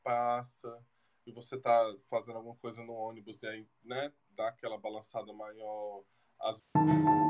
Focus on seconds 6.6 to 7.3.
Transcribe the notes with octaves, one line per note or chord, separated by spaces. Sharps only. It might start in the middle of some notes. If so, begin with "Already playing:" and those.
D#3 A5
D#3 A5
A5